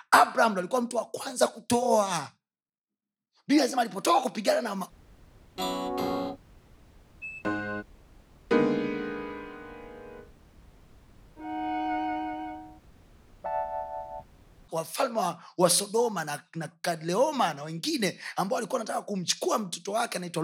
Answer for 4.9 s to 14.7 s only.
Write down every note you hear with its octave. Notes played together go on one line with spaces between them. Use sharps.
F#3 B3 C#4 E4 F#4 D6
A#1 F#2 C5
E7
G#2 G#3 D#4 C5 F#6
D3 D#3 G#3 A#3 B3
D#4 F#5
D5 E5 F#5 A5